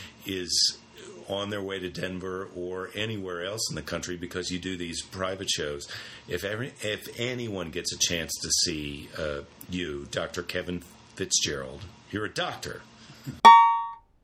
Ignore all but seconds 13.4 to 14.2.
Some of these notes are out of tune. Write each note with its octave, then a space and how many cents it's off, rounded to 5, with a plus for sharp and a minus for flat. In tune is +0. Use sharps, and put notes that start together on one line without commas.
A#5 -15 C#6 +35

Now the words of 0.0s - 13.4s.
is on their way to Denver or anywhere else in the country because you do these private shows, if every, if anyone gets a chance to see uh, you, Dr. Kevin Fitzgerald, you're a doctor